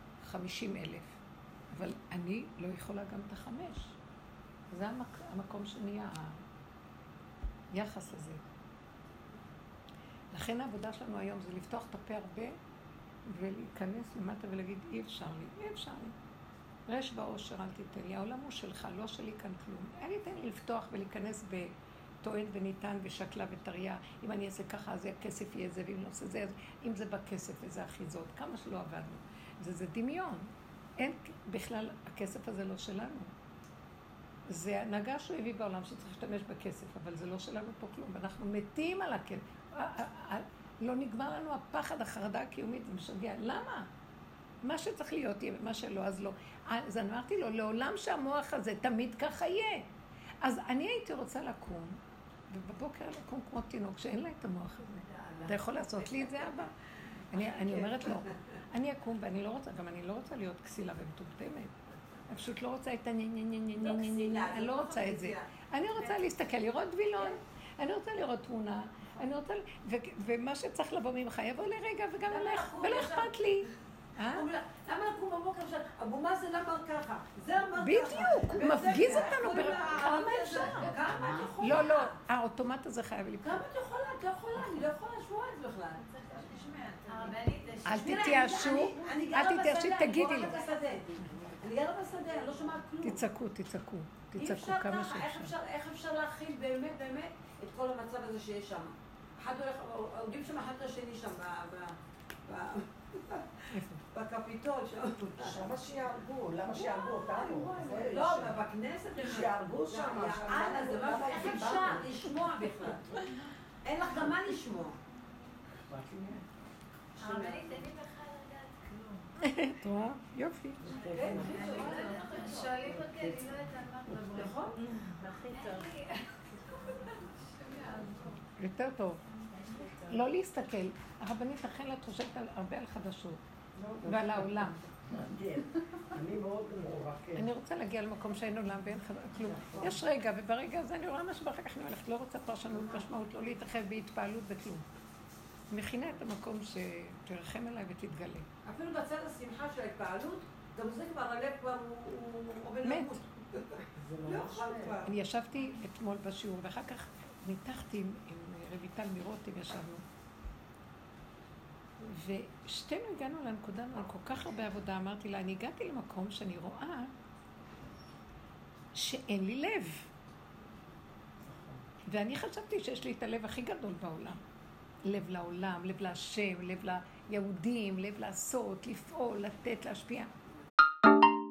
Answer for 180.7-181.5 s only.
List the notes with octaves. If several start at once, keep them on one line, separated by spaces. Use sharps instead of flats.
D#6 F6
A3 D4 G4 D#6 F6
A#5 C6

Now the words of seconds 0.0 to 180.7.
חמישים אלף. אבל אני לא יכולה גם את החמש. זה המק... המקום שנהיה היחס הזה. לכן העבודה שלנו היום זה לפתוח את הפה הרבה ולהיכנס למטה ולהגיד, אי אפשר לי, אי אפשר לי. רש ועושר אל תיתן לי, העולם הוא שלך, לא שלי כאן כלום. אל תיתן לי לפתוח ולהיכנס בטוען וניתן ושקלה וטריה. אם אני אעשה ככה, אז הכסף יהיה זה, ואם לא עושה זה, אם זה בכסף וזה אחיזות, כמה שלא עבדנו. זה, זה דמיון. אין בכלל, הכסף הזה לא שלנו. זה הנהגה שהוא הביא בעולם שצריך להשתמש בכסף, אבל זה לא שלנו פה כלום, ואנחנו מתים על הכסף. לא נגמר לנו הפחד, החרדה הקיומית, זה משגע. למה? מה שצריך להיות יהיה, ומה שלא, אז לא. אז אמרתי לו, לעולם שהמוח הזה תמיד ככה יהיה. אז אני הייתי רוצה לקום, ובבוקר לקום כמו תינוק שאין לה את המוח הזה. אתה יכול לעשות לי את זה, אבא? אני, אני אומרת לו, אני אקום ואני לא רוצה, גם אני לא רוצה להיות כסילה ומטומטמת. אני פשוט לא רוצה את נה, אני לא רוצה את זה. אני רוצה להסתכל, לראות וילון, אני רוצה לראות תמונה, אני רוצה, ומה שצריך לבוא ממך יבוא לרגע וגם אלך, ולא אכפת לי. אה? למה לקום בבוקר עכשיו, אבו מאזן אמר ככה, זה אמר ככה. בדיוק, הוא מפגיז אותנו, כמה. אפשר? כמה את יכולה? לא, לא, האוטומט הזה חייב ליפול. כמה את יכולה? את לא יכולה, אני לא יכולה לשמוע את זה בכלל. אל תתייאשו, אל תתייאשי, תגידי לי. אני גרה בשדה, אני לא שומעת כלום. תצעקו, תצעקו, תצעקו אפשר כמה שאפשר. אפשר- איך אפשר להכיל באמת באמת את כל המצב הזה שיש שם? אחד הולך, עומדים שם אחד לשני שם? בקפיטול שם. למה שיהרגו? למה שיהרגו אותנו? לא, בכנסת. שיהרגו שם, יאללה, זה לא, למה איך? אפשר לשמוע בכלל? אין לך גם מה לשמוע. את רואה? יופי. כן, שואלים אותי, אני לא יודעת על מה. נכון? יותר טוב. לא להסתכל. הרבנית, לכן את חושבת על- הרבה על חדשות ועל העולם. כן. אני מאוד מעורב. אני רוצה להגיע למקום שאין עולם ואין כלום. יש רגע, וברגע הזה אני רואה משהו, ואחר כך אני הולכת, לא רוצה פרשנות, משמעות, לא להתאחד בהתפעלות וכלום. מכינה את המקום שתרחם עליי ותתגלה. אפילו בצד השמחה של ההתפעלות, גם זה כבר, הלב כבר הוא- עומד מת. למות. לא יכול כבר. אני ישבתי אתמול בשיעור, ואחר כך ניתחתי עם רויטל מרותם, ישבנו. ושתינו הגענו לנקודה, על כל כך הרבה עבודה, אמרתי לה, אני הגעתי למקום שאני רואה שאין לי לב. ואני חשבתי שיש לי את הלב הכי גדול בעולם. לב לעולם, לב להשם, לב ליהודים, לב לעשות, לפעול, לתת, להשפיע.